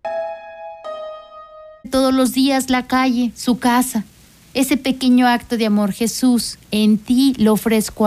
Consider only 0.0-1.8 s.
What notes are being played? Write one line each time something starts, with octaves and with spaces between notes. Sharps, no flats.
E5 G#5
D#5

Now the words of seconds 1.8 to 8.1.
todos los días la calle, su casa. Ese pequeño acto de amor, Jesús, en ti lo ofrezco